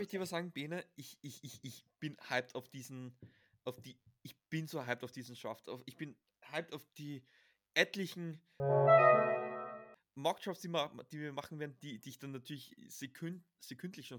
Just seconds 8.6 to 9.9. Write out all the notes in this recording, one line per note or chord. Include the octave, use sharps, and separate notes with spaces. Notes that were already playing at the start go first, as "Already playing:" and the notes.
Already playing: C#3
B2
B2 E5
B2 D#5
A3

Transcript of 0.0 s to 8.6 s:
ich dir was sagen, Bene? Ich, ich, ich, ich bin hyped auf diesen, auf die, ich bin so hyped auf diesen Draft. Ich bin hyped auf die etlichen